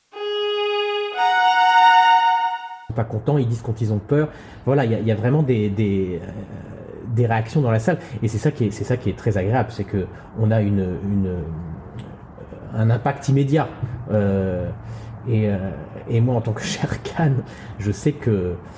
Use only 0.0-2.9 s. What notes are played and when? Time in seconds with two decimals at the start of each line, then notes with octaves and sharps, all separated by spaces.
0.14 G#4
1.14 F#5 A#5